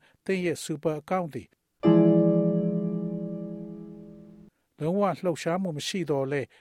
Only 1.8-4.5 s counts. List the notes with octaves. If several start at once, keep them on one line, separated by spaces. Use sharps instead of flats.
E3 F3 G#3 E4 G#4 D5